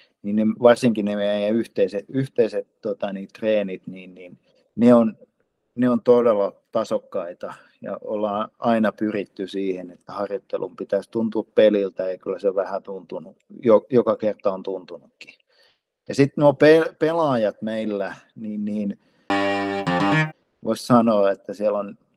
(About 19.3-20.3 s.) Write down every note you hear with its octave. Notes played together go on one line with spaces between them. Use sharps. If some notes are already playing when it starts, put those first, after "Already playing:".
Already playing: G2
F2
G2
D#3